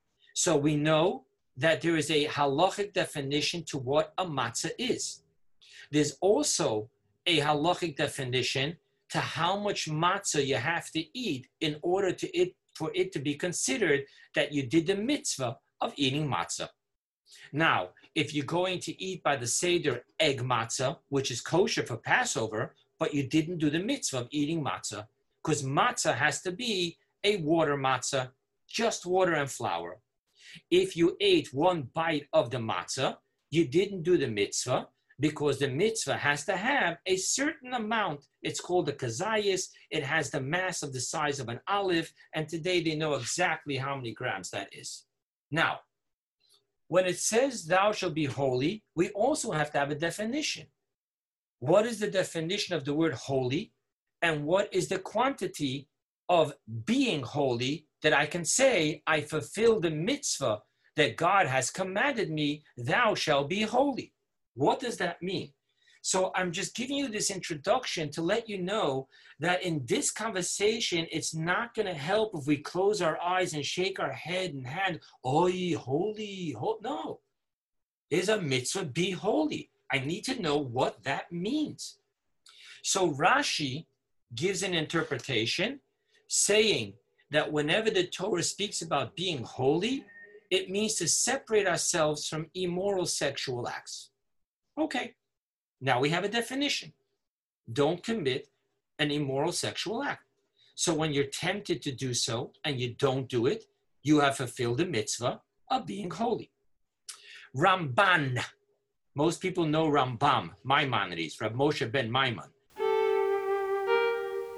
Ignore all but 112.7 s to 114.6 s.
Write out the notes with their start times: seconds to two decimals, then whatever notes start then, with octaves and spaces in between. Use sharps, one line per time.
112.78 G4 A4
113.88 A#4